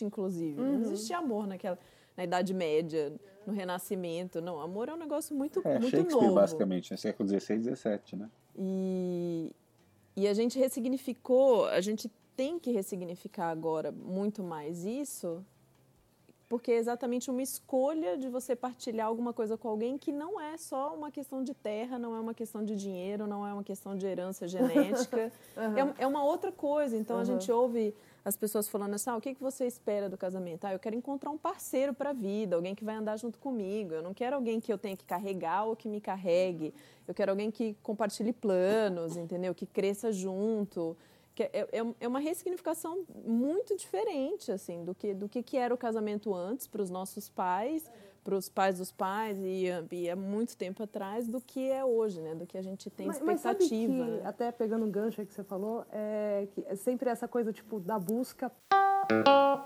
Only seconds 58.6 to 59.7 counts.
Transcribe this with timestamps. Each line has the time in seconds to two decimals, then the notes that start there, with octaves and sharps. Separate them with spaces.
58.72 G4
59.10 A2
59.26 C#4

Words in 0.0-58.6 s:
inclusive. Uhum. Não existia amor naquela na Idade Média, no Renascimento. Não, amor é um negócio muito, é, muito Shakespeare, novo. basicamente, no século XVI XVII, né? E, e a gente ressignificou, a gente tem que ressignificar agora muito mais isso, porque é exatamente uma escolha de você partilhar alguma coisa com alguém que não é só uma questão de terra, não é uma questão de dinheiro, não é uma questão de herança genética. uhum. é, é, uma outra coisa. Então uhum. a gente ouve as pessoas falando assim: ah, o que, que você espera do casamento? Ah, eu quero encontrar um parceiro para a vida, alguém que vai andar junto comigo. Eu não quero alguém que eu tenha que carregar ou que me carregue. Eu quero alguém que compartilhe planos, entendeu? Que cresça junto. Que é, é, é uma ressignificação muito diferente assim do que, do que, que era o casamento antes para os nossos pais para os pais dos pais e, e há muito tempo atrás do que é hoje, né? Do que a gente tem mas, expectativa. Mas que, né? Até pegando um gancho aí que você falou, é, que é sempre essa coisa tipo da busca